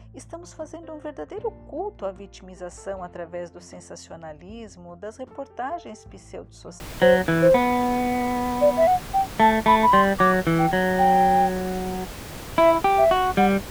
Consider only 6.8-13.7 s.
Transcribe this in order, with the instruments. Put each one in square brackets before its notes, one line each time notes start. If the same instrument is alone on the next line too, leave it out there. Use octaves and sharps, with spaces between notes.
[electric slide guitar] F#3 [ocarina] C5
[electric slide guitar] E3
[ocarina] C5
[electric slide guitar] B3
[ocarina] D5
E5
F#5
G5
[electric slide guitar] A3 [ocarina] A5
[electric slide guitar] A3 [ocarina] B5
[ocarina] B5
[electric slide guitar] G3 [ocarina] C6
[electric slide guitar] F#3 [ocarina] D6
[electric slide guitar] E3
[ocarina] G5
[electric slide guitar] F#3
[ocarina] G5
[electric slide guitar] E4 [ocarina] E5
[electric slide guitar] G4
[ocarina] E5
[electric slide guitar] F#4
[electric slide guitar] G3 [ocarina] F#5